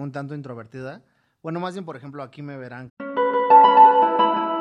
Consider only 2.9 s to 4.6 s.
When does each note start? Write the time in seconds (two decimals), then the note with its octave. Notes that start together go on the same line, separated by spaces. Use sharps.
3.00 C#4
3.17 B4
3.33 B4
3.50 C#4 A5
3.64 C#4 B5
3.77 A5
3.85 B4
4.02 E4
4.19 E4 B5
4.36 E4